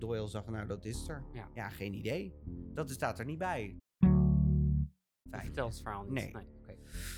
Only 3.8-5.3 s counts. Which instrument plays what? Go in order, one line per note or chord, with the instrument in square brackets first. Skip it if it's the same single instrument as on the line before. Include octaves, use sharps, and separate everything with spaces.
[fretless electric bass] D2 F#3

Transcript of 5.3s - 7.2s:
Vertelt het verhaal niet. Nee.